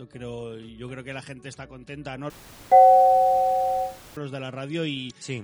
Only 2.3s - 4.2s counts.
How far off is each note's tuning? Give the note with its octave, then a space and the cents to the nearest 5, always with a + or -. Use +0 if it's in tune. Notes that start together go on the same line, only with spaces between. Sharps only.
C5 +30 F#5 +25